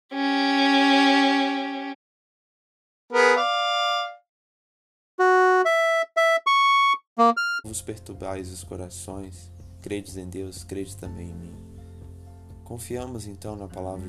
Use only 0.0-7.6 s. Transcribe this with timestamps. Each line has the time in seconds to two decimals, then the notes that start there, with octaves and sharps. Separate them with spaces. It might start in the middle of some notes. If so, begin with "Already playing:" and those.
0.14 C#4 G4
3.13 B3 G#4 A#4
3.37 D5 F5
5.19 F#4
5.65 E5
6.17 E5
6.47 C#6
7.18 A#3
7.37 F6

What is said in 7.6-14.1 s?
vos perturbais os corações, credes em Deus, credes também em mim. Confiamos então na palavra